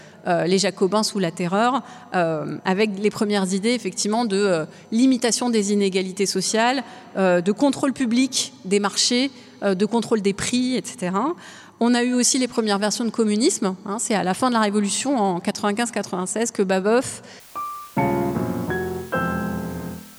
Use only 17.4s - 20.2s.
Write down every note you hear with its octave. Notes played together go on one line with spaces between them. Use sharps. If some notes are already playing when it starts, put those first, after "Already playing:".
D6
D#1 C#3 G#3 F4 A5 C#7
A#1 F#2 B2
F1 F#4 G#6
E1 F2 G#3 C5 E6 G6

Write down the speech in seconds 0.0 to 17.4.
les Jacobins sous la Terreur, avec les premières idées effectivement de limitation des inégalités sociales, de contrôle public des marchés, de contrôle des prix, etc. On a eu aussi les premières versions de communisme. Hein. c'est à la fin de la Révolution, en 95-96, que Babeuf